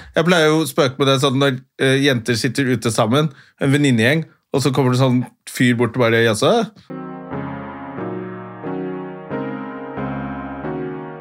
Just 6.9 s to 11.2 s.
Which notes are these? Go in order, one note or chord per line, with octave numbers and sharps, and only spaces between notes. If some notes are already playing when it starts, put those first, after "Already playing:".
Already playing: D#3 F#3 C4
F2 C#3 G#3
A#2 F#3 A#3 D#4
D#3 F#3 C#4 F#4
C#3 G#3 C4 D#4 A#4
C#2 C#3 G#3 C4
D#3 A#3 C#4 F#4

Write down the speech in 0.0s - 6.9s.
Jeg pleier jo å spøke med det sånn når eh, jenter sitter ute sammen, en venninnegjeng, og så kommer det sånn fyr bort og bare Jaså,